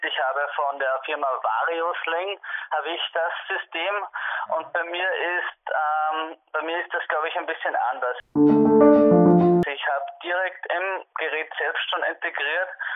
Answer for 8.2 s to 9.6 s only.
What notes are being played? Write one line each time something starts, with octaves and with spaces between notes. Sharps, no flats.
D3
A3
A3
D4
A3
F3
F3
F4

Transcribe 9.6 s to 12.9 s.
Ich habe direkt im Gerät selbst schon integriert